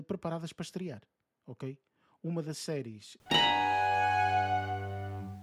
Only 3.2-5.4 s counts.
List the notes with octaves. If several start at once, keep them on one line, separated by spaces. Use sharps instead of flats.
G2 F#5 G#5 A#5 B5